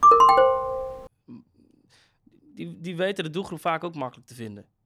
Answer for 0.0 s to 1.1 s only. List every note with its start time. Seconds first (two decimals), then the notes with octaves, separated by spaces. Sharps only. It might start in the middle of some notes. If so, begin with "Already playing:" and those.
0.03 D6
0.11 A#4
0.20 C6
0.29 G5
0.37 C5